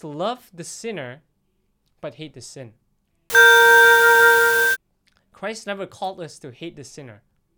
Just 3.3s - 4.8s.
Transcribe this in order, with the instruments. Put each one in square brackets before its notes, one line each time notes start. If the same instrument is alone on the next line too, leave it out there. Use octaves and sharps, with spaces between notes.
[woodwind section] A#4 [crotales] G6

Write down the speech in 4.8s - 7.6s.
Christ never called us to hate the sinner.